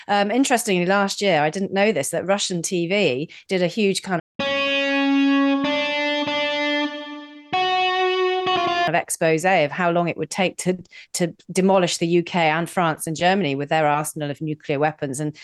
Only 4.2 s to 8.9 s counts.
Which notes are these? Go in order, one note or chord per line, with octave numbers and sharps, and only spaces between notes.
C#4
D4
D4
F#4
F#4
F4
F4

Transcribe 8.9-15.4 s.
of expose of how long it would take to, to demolish the UK and France and Germany with their arsenal of nuclear weapons and